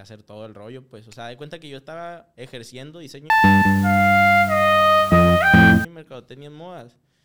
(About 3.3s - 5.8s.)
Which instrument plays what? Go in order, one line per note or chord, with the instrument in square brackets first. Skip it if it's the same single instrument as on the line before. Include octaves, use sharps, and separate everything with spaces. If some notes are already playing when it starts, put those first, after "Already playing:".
Already playing: [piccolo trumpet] A5
[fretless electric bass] G2
G2
[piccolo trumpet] F5
D#5
[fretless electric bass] F2 [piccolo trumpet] D#5
[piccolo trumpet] G5
[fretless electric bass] F2 A2